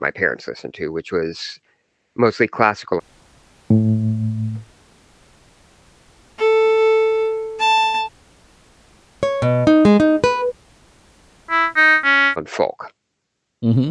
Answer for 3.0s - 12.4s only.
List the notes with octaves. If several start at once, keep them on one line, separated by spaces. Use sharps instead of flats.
A2
A4
A5
C#5
B2
D#4
G#3
D#4
B4
E4
D#4
C#4